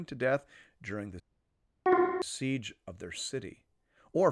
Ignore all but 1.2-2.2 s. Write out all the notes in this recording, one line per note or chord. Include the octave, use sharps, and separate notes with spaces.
F#4
F4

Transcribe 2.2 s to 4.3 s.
siege of their city, or